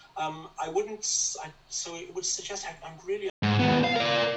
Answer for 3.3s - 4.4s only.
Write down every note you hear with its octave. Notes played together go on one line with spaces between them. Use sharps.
G#2
D#2 B3
F5
A#4 D5